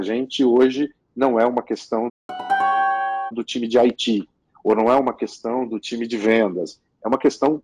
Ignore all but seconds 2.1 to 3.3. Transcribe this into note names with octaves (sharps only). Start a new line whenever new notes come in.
F#5
B5
G5
C#5